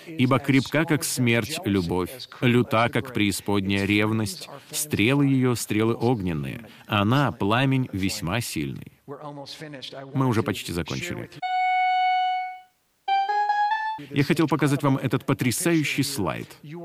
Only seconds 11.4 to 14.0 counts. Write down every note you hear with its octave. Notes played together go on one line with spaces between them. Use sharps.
F#5
G5
G#5
G#5
A5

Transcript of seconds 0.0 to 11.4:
Ибо крепка, как смерть, любовь, люта, как преисподняя ревность, стрелы ее— стрелы огненные, она— пламень весьма сильный». Мы уже почти закончили.